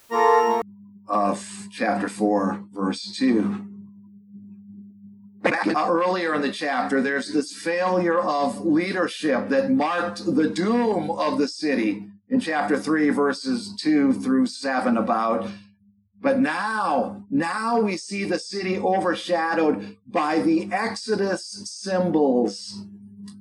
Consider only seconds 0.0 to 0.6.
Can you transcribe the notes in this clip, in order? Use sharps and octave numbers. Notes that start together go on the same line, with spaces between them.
A#3 F4 A4 A#4 A#5
A3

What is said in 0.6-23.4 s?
of chapter 4, verse 2. Back earlier in the chapter, there's this failure of leadership that marked the doom of the city in chapter 3, verses 2 through 7 about but now, now we see the city overshadowed by the Exodus symbols